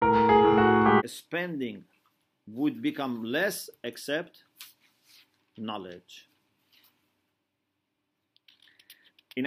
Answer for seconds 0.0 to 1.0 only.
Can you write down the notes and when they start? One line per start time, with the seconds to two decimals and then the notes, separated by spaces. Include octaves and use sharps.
0.02 A2 A#4
0.29 G#4
0.44 A2
0.58 F#4
0.86 G#3 G4